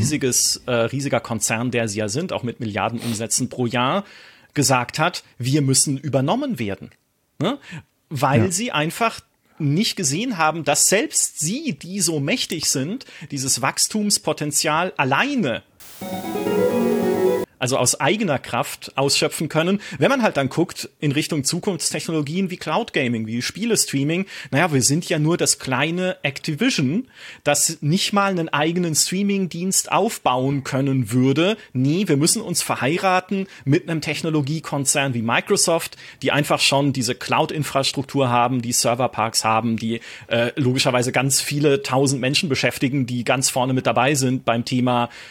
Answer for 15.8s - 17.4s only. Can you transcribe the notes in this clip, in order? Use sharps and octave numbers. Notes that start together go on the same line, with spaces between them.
F#3 F#5
F#5
E4 F#5
G#4
F#3 A#4
B4
A#3 G#4
F#4
F#3 G#4
F#4
E4 G#4
B4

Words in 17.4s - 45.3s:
also aus eigener Kraft ausschöpfen können. Wenn man halt dann guckt in Richtung Zukunftstechnologien wie Cloud Gaming, wie Spielestreaming, naja, wir sind ja nur das kleine Activision, das nicht mal einen eigenen Streaming-Dienst aufbauen können würde. Nee, wir müssen uns verheiraten mit einem Technologiekonzern wie Microsoft, die einfach schon diese Cloud-Infrastruktur haben, die Serverparks haben, die äh, logischerweise ganz viele tausend Menschen beschäftigen, die ganz vorne mit dabei sind beim Thema